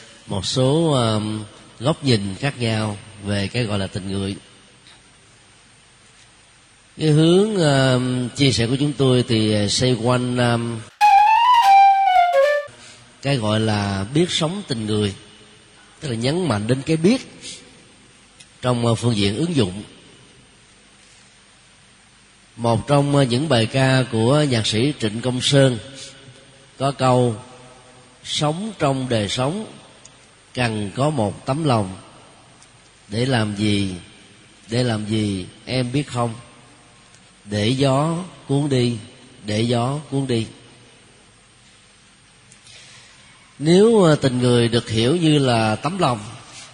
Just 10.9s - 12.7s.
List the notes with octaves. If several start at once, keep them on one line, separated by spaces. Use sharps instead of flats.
G#5
G5
G#5
A5
A#5
B5
A#5
G5
F#5
F5
C#5
D5